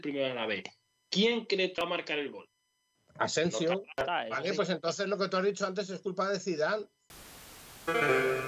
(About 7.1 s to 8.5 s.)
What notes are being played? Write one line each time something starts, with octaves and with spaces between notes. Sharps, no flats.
E3
A#3
D3
C3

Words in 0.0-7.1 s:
primero a la vez. ¿Quién cree que va a marcar el gol? Asensio. Vale, pues entonces lo que tú has dicho antes es culpa de Zidane.